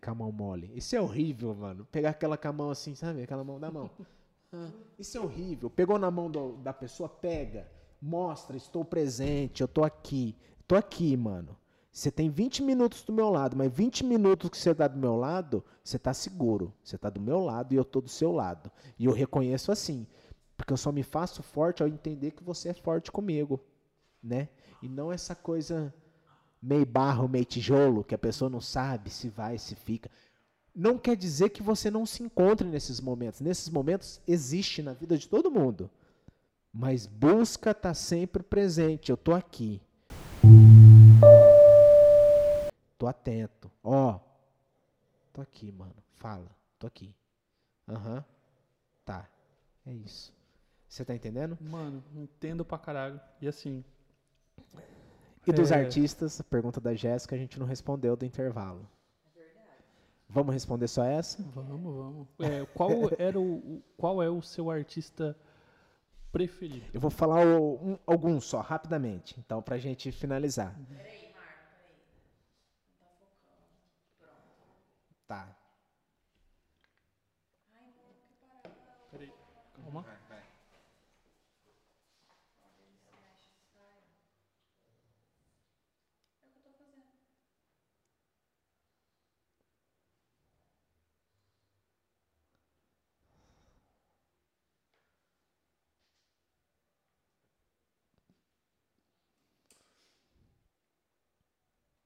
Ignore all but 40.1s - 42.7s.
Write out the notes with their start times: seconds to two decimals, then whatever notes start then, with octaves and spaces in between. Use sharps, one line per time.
40.44 A2
41.23 D5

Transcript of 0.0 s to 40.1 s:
com a mão mole. Isso é horrível, mano. Pegar aquela com a mão assim, sabe? Aquela mão da mão. Ah, isso é horrível. Pegou na mão do, da pessoa, pega. Mostra, estou presente, eu tô aqui. Tô aqui, mano. Você tem 20 minutos do meu lado, mas 20 minutos que você está do meu lado, você está seguro. Você está do meu lado e eu estou do seu lado. E eu reconheço assim. Porque eu só me faço forte ao entender que você é forte comigo. Né? E não essa coisa meio barro, meio tijolo, que a pessoa não sabe se vai, se fica. Não quer dizer que você não se encontre nesses momentos. Nesses momentos existe na vida de todo mundo. Mas busca estar tá sempre presente. Eu tô aqui.